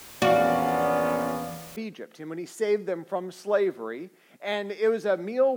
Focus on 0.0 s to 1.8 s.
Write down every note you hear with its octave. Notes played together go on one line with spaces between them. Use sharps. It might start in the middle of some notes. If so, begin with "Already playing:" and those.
A#1 E2 B3 C#4 F#4 D5 F5